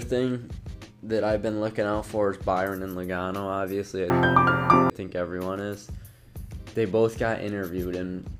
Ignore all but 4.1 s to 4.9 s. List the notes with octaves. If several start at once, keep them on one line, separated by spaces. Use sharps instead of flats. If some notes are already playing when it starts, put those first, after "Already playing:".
Already playing: F2 C3 F3
G6
D6
F6
C3 F3 D6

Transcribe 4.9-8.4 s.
think everyone is. They both got interviewed, and